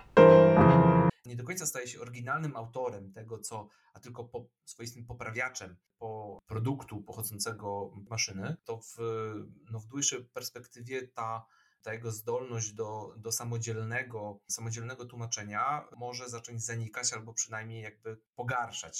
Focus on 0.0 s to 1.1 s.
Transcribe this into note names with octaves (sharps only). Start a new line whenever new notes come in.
G2 E3 A#4 C5
F2 C#3 E3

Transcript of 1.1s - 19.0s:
nie do końca staje się oryginalnym autorem tego, co, a tylko po, swoistym poprawiaczem po produktu pochodzącego maszyny, to w, no w dłuższej perspektywie ta ta jego zdolność do, do samodzielnego, samodzielnego tłumaczenia może zacząć zanikać albo przynajmniej jakby pogarszać